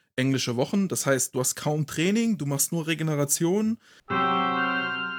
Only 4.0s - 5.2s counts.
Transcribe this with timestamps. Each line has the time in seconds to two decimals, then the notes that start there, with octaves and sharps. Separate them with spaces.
4.10 C3 F#3 G4 C5 C#6 E6 G6
4.56 F6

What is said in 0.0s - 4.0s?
englische Wochen. Das heißt, du hast kaum Training, du machst nur Regeneration.